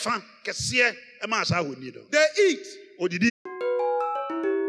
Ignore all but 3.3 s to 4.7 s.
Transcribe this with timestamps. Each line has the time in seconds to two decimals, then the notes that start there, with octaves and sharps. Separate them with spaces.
3.45 F#4
3.61 B4
3.79 G#5
4.01 E6
4.15 C#5
4.30 E4
4.43 G4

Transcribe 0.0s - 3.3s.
fa kɛseɛ ɛmaa saa ahoni no they eat,